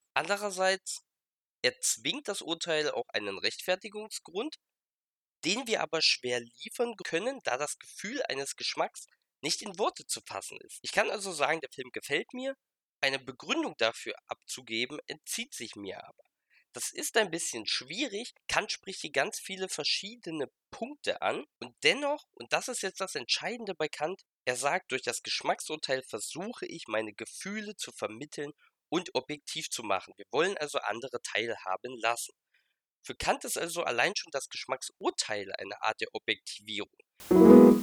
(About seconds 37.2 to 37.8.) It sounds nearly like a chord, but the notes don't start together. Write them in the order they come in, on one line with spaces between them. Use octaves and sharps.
F#3 E4 A#3 G#3 B3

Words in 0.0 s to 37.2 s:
Andererseits erzwingt das Urteil auch einen Rechtfertigungsgrund, den wir aber schwer liefern können, da das Gefühl eines Geschmacks nicht in Worte zu fassen ist. Ich kann also sagen, der Film gefällt mir, eine Begründung dafür abzugeben, entzieht sich mir aber. Das ist ein bisschen schwierig. Kant spricht hier ganz viele verschiedene Punkte an und dennoch, und das ist jetzt das Entscheidende bei Kant, er sagt, durch das Geschmacksurteil versuche ich meine Gefühle zu vermitteln und objektiv zu machen. Wir wollen also andere teilhaben lassen. Für Kant ist also allein schon das Geschmacksurteil eine Art der Objektivierung.